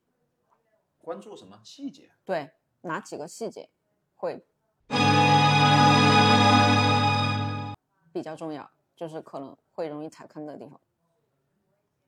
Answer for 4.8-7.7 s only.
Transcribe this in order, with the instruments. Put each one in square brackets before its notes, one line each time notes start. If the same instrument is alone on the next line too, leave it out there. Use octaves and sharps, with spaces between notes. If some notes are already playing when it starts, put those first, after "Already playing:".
[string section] G#2 D3 B3 G#5 D#6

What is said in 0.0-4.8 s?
关注什么细节？对，哪几个细节会